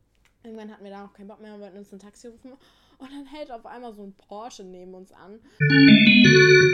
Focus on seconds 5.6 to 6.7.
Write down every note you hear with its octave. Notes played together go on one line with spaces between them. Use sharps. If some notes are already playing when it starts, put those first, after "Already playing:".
Already playing: D3
C#4
G#3 A3
B3
D3 F#4